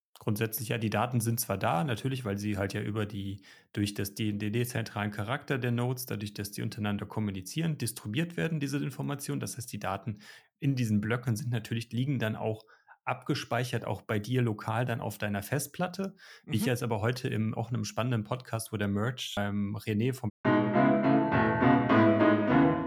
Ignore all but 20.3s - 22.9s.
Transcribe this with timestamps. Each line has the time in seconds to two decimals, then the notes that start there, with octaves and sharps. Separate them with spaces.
20.45 B2 G#3 D#4
20.73 C#2 C#3 G#3 B3 E4
21.03 C#2 C#3 E3 A3
21.32 E2 B2 A3
21.60 C#2 B2 G#3 B3
21.89 A2 G#3 B3 E4
22.20 A2 G#3 D#4
22.47 D#2 C#3 E3 B3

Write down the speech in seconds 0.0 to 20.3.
grundsätzlich ja, die Daten sind zwar da, natürlich, weil sie halt ja über die, durch das, den dezentralen Charakter der Nodes, dadurch, dass die untereinander kommunizieren, distribuiert werden, diese Informationen. Das heißt, die Daten in diesen Blöcken sind natürlich, liegen dann auch abgespeichert, auch bei dir lokal dann auf deiner Festplatte. Wie ich mhm. jetzt aber heute im auch in einem spannenden Podcast, wo der Merch beim René vom